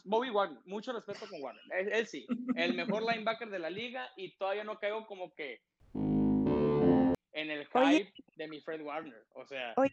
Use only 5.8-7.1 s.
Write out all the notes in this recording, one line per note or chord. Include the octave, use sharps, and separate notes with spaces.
G#1
D2
F2